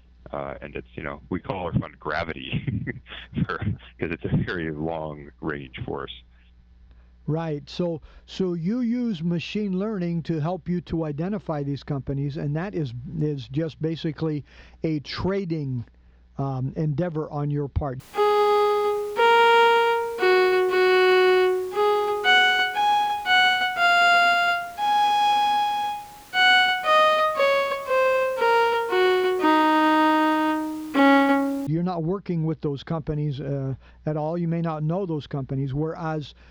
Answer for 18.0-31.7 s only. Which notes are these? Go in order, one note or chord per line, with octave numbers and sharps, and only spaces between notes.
G#4
A#4
F#4
F#4
G#4
F#5
G#5
F#5
F5
G#5
F#5
D#5
C#5
C5
A#4
F#4
D#4
C#4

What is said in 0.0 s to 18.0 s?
Uh, and it's you know we call our fund gravity because it's a very long range force. Right. So so you use machine learning to help you to identify these companies, and that is is just basically a trading um, endeavor on your part.